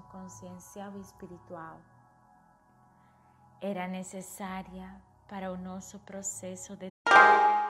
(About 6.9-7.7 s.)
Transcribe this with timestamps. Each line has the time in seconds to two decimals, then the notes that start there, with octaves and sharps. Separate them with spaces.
7.07 A#4
7.11 G4
7.16 G#3